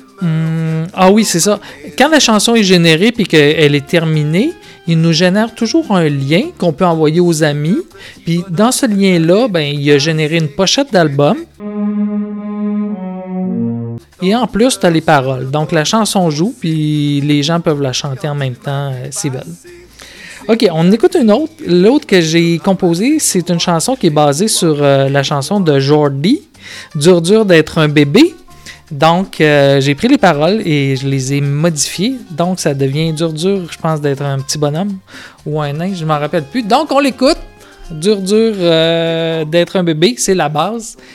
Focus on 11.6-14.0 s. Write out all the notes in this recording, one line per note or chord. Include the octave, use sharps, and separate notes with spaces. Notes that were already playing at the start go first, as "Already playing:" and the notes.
Already playing: G#3
G#3
F#3
A#2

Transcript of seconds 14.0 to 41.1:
Et en plus, tu as les paroles. Donc la chanson joue, puis les gens peuvent la chanter en même temps euh, s'ils veulent. Ok, on écoute une autre. L'autre que j'ai composée, c'est une chanson qui est basée sur euh, la chanson de Jordi, Dur dur d'être un bébé. Donc, euh, j'ai pris les paroles et je les ai modifiées. Donc, ça devient dur dur, je pense, d'être un petit bonhomme ou un nain, je m'en rappelle plus. Donc, on l'écoute. Dur dur euh, d'être un bébé, c'est la base.